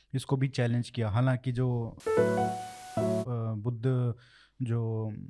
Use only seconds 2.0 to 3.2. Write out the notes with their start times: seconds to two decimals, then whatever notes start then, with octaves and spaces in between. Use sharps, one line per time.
2.06 A4
2.17 A2 F#3 B4
2.37 F#5
2.97 A2 F#3 E5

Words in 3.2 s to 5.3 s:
बुद्ध जो